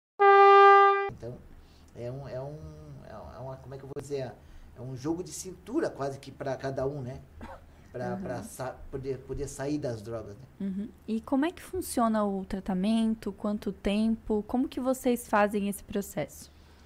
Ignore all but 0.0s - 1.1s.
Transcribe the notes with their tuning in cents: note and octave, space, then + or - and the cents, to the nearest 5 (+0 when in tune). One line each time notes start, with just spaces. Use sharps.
G4 +25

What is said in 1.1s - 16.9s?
Então, é um, é um, é uma, como é que eu vou dizer? É um jogo de cintura quase que para cada um, né? Para uhum. poder, poder sair das drogas. Né? Uhum. E como é que funciona o tratamento? Quanto tempo? Como que vocês fazem esse processo?